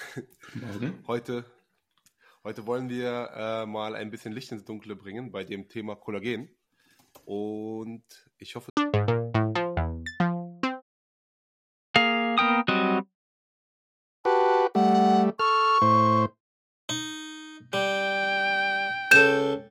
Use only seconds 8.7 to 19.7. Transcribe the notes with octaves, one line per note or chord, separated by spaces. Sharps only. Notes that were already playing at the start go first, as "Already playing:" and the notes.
D4
G#2
A#2
A2
F3
E2
A6
F3
C4
A#3 G#4 F5
A#3 B3 A#4 G5 D#6
F#3 G3 C4 F#4 D#5
F#4 G4 B4 A5
G3 A3 F#5
A4 C#6 F6
A2 C5
D#4
G3 G5
C#2 A4 G6 E7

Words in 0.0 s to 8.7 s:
Morgen. Heute, heute wollen wir äh, mal ein bisschen Licht ins Dunkle bringen bei dem Thema Kollagen. Und ich hoffe,